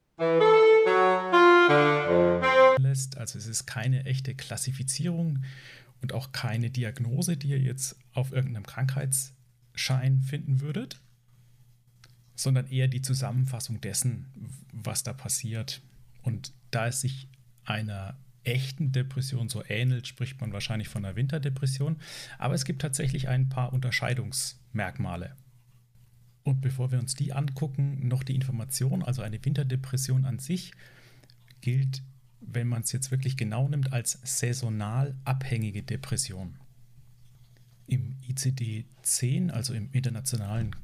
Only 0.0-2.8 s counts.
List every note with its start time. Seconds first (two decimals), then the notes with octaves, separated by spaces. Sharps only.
0.20 E3
0.40 A4
0.86 F#3
1.32 F4
1.68 D3
2.07 F2
2.42 C4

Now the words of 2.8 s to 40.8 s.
lässt. Also es ist keine echte Klassifizierung und auch keine Diagnose, die ihr jetzt auf irgendeinem Krankheitsschein finden würdet, sondern eher die Zusammenfassung dessen, was da passiert. Und da es sich einer echten Depression so ähnelt, spricht man wahrscheinlich von einer Winterdepression. Aber es gibt tatsächlich ein paar Unterscheidungsmerkmale. Und bevor wir uns die angucken, noch die Information, also eine Winterdepression an sich gilt wenn man es jetzt wirklich genau nimmt, als saisonal abhängige Depression. Im ICD-10, also im internationalen